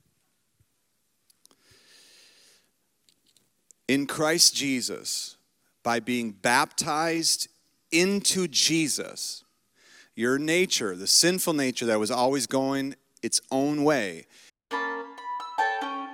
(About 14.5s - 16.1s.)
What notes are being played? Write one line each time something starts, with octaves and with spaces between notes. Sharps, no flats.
A#3 C#4 A5 B5
B5
E6
A4 C#5 G5 A5
C#4 G5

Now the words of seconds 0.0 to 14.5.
In Christ Jesus, by being baptized into Jesus, your nature, the sinful nature that was always going its own way,